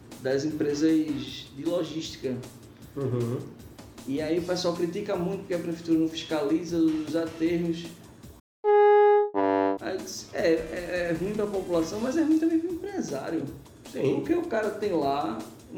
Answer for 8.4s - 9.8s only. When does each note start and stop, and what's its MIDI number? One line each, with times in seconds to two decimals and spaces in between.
8.65 9.23 68
9.35 9.72 43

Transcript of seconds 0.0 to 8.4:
das empresas de logística. Uhum. E aí o pessoal critica muito porque a prefeitura não fiscaliza os aterros.